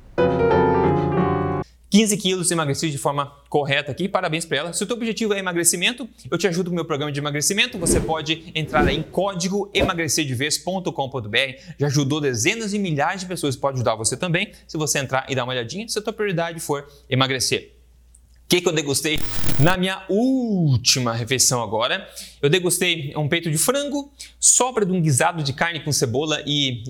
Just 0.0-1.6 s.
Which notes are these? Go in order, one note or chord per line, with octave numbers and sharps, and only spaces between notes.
F2 C#3 F#3 B4
A#4
F2 C#3 F#3 A4
G4
F#2 D3 F3 G#4
G4
F#2 D3 F3 F#4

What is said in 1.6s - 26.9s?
15 quilos emagrecido de forma correta aqui, parabéns para ela. Se o teu objetivo é emagrecimento, eu te ajudo com o meu programa de emagrecimento. Você pode entrar em código emagrecerdeves.com.br. Já ajudou dezenas de milhares de pessoas, pode ajudar você também. Se você entrar e dar uma olhadinha, se a tua prioridade for emagrecer. O que, que eu degustei na minha última refeição agora? Eu degustei um peito de frango, sobra de um guisado de carne com cebola e,